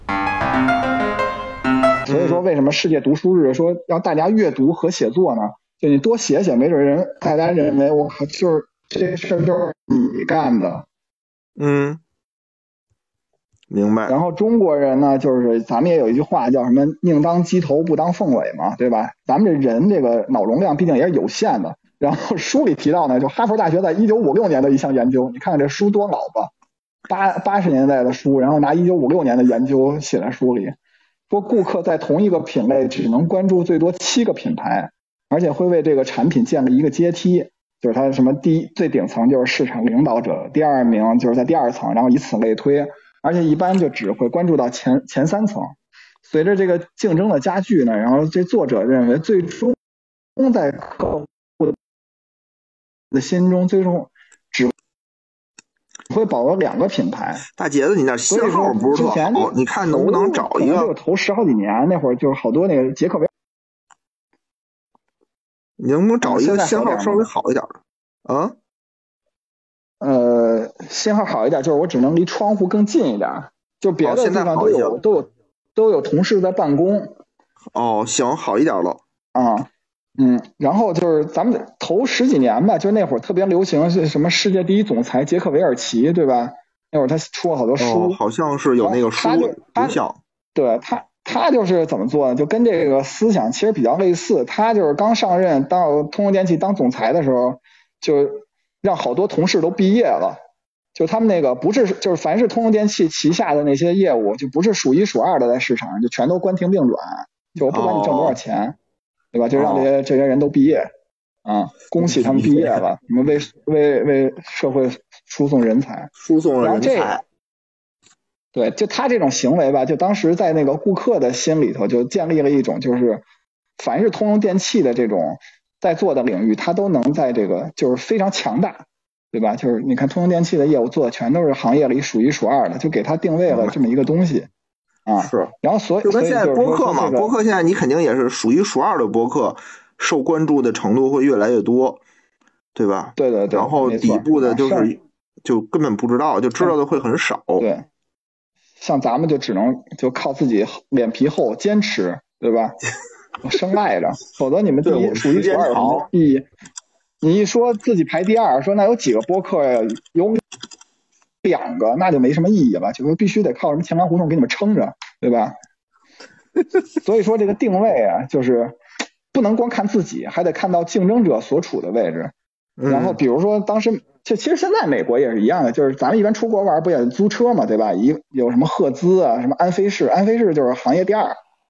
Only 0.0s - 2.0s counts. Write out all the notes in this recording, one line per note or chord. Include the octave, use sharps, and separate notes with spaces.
G2
G#5
C2
C3
F5
C4
G#3
C5
C3
E5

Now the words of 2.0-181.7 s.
所以说为什么世界读书日说让大家阅读和写作呢？就你多写写，没准人大家认为我靠，就是这事儿就是你干的。嗯，明白。然后中国人呢，就是咱们也有一句话叫什么“宁当鸡头，不当凤尾”嘛，对吧？咱们这人这个脑容量毕竟也是有限的。然后书里提到呢，就哈佛大学在一九五六年的一项研究，你看看这书多老吧，八八十年代的书，然后拿一九五六年的研究写在书里，说顾客在同一个品类只能关注最多七个品牌，而且会为这个产品建立一个阶梯，就是它什么第一最顶层就是市场领导者，第二名就是在第二层，然后以此类推。而且一般就只会关注到前前三层。随着这个竞争的加剧呢，然后这作者认为，最终在客的心中，最终只会保留两个品牌。大杰子，你那信号不是特好，你看能不能找一个？投十好几年，那会儿就是好多那个杰克韦你能不能找一个信号稍微好一点的？啊？呃信号好一点，就是我只能离窗户更近一点，就别的哦现在地方都有都有都有同事在办公。哦，行，好一点了。啊，嗯，然后就是咱们头十几年吧，就那会儿特别流行是什么世界第一总裁杰克韦尔奇，对吧？那会儿他出了好多书，哦，好像是有那个书他就他影像。对他他就是怎么做呢？就跟这个思想其实比较类似。他就是刚上任当通用电气当总裁的时候，就让好多同事都毕业了。就他们那个不是，就是凡是通用电气旗下的那些业务，就不是数一数二的在市场上，就全都关停并转。就不管你挣多少钱，对吧？就让这些、这些人都毕业啊，恭喜他们毕业了， 你们为为为社会输送人才。输送人才，对，就他这种行为吧，就当时在那个顾客的心里头就建立了一种，就是凡是通用电器的这种在做的领域，他都能在这个就是非常强大，对吧？就是你看通用电器的业务做的全都是行业里数一数二的，就给他定位了这么一个东西啊。是然后所以就跟现在播客嘛，这个播客现在你肯定也是数一数二的播客，受关注的程度会越来越多，对吧？对对对，然后底部的就是就根本不知道，就知道的会很少。对，像咱们就只能就靠自己脸皮厚，坚持，对吧？生赖着，否则你们第一数一数二有什么意义？你一说自己排第二，说那有几个播客呀？有两个，那就没什么意义了，就是必须得靠什么钱粮胡同给你们撑着，对吧？所以说这个定位啊，就是不能光看自己，还得看到竞争者所处的位置。然后比如说当时，其其实现在美国也是一样的，就是咱们一般出国玩不也租车嘛，对吧？一有什么赫兹啊，什么安飞士，安飞士就是行业第二。